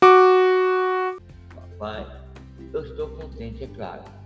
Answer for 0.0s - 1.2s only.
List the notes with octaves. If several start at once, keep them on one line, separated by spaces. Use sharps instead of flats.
F#4 D6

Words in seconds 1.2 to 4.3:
Papai, eu estou contente, é claro,